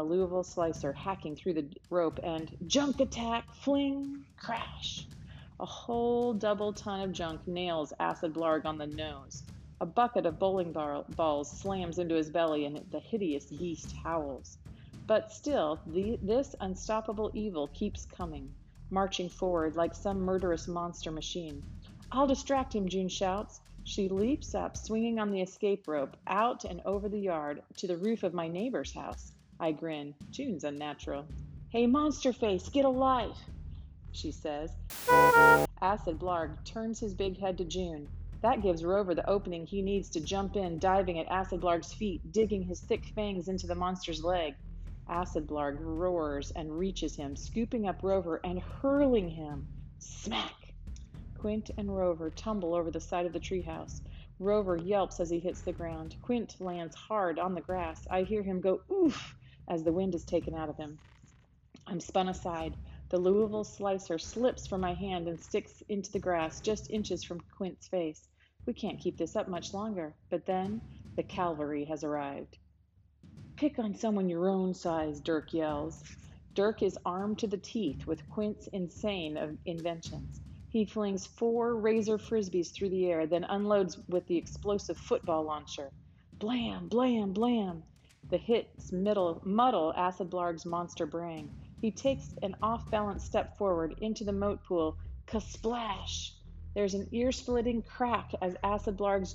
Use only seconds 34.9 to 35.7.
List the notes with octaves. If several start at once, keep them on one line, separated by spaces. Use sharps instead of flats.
D2 B4
D2 A#4